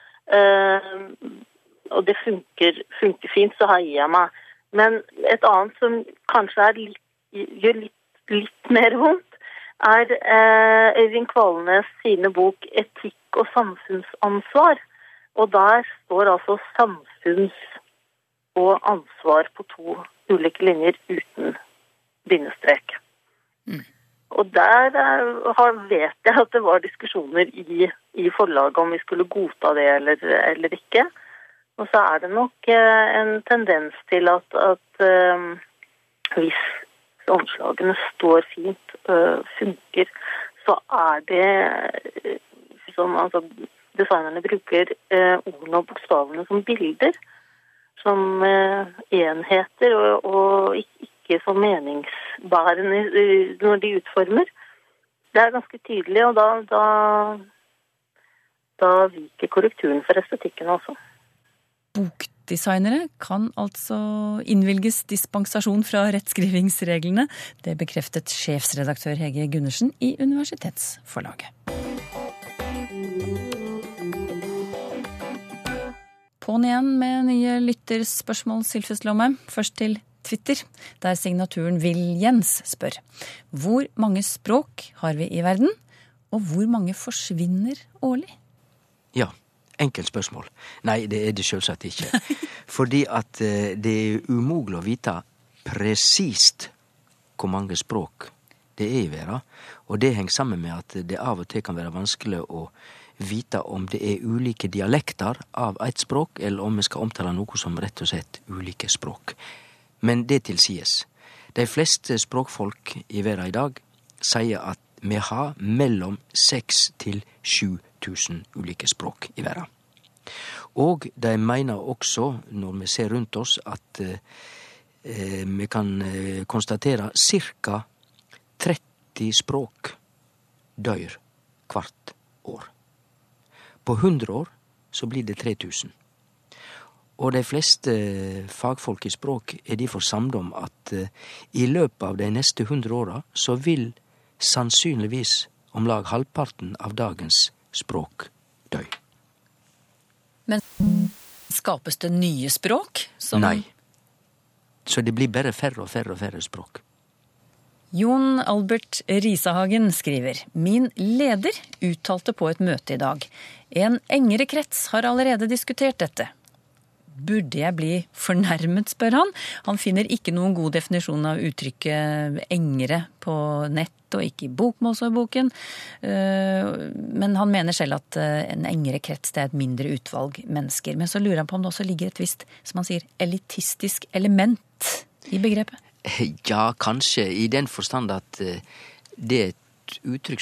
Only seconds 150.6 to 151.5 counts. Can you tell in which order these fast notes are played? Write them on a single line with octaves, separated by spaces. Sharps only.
F#3 G#3 F3